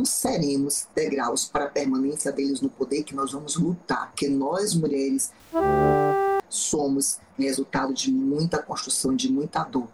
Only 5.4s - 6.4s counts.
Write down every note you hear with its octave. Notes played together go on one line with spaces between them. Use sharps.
E4
D2 G4
D3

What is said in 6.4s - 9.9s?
somos resultado de muita construção, de muita dor.